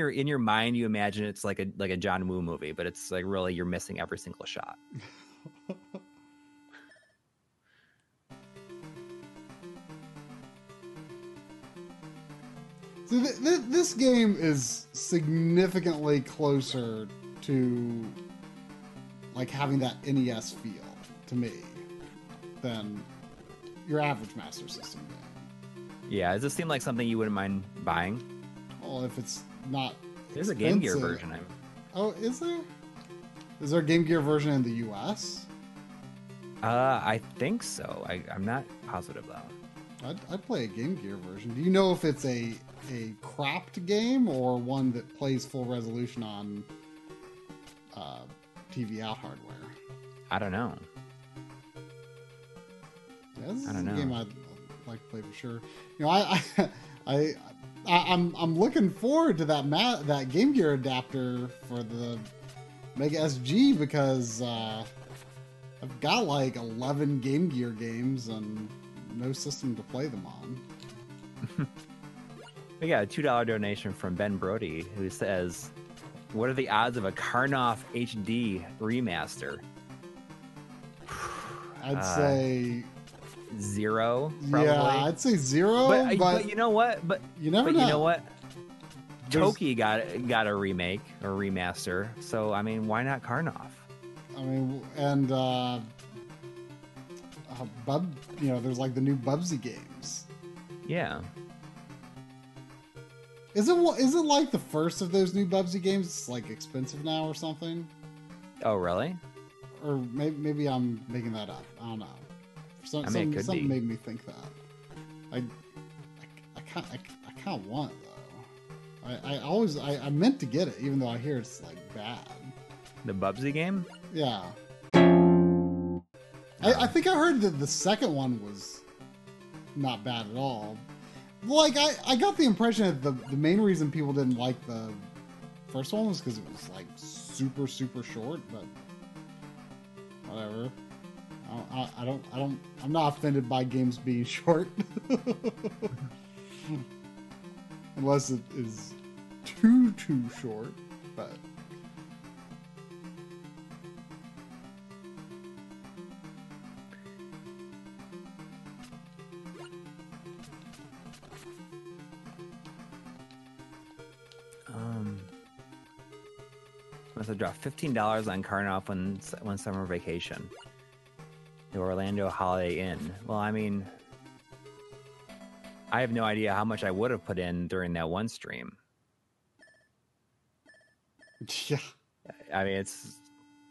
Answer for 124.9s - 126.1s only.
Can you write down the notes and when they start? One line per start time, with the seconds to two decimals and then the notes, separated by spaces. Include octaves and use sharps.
124.94 F2 F3 C#4 F4 E5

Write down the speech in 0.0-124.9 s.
your in your mind you imagine it's like a like a John Woo movie, but it's like really you're missing every single shot. So th- th- this game is significantly closer to like having that NES feel to me than your average Master System game. Yeah, does this seem like something you wouldn't mind buying? Well, if it's not, There's a Game Gear version. I'm, Oh, is there? Is there a Game Gear version in the U.S.? uh, I think so. I, I'm not positive though. I'd, I'd play a Game Gear version. Do you know if it's a a cropped game or one that plays full resolution on uh, TV out hardware? I don't know. Yeah, this I is don't a know. game I'd like to play for sure. You know, I, I, I, I I'm I'm looking forward to that ma- that Game Gear adapter for the Mega SG because uh, I've got like 11 Game Gear games and no system to play them on. We got a two dollar donation from Ben Brody who says, "What are the odds of a Karnov HD remaster?" I'd Uh, say Zero, probably. yeah, I'd say zero, but, but, but you know what? But you never but know. you know what? There's- Toki got got a remake or remaster. So I mean, why not Karnov? I mean, and uh, uh, Bub, you know, there's like the new Bubsy games. Yeah. Is it is it like the first of those new Bubsy games? It's like expensive now or something, Oh, really? or maybe maybe I'm making that up. I don't know. Some, I mean, it could something be. made me think that. I I, I kind I, I of want it though. I, I always I, I meant to get it even though I hear it's like bad. The Bubsy game? Yeah,